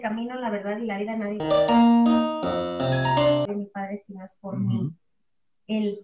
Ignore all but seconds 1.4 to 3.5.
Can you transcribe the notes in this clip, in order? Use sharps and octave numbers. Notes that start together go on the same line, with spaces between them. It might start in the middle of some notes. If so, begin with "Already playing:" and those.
Already playing: D#3
D5
A#3 A#5
D#4
F2
C3
G#5
A#5
D4 C6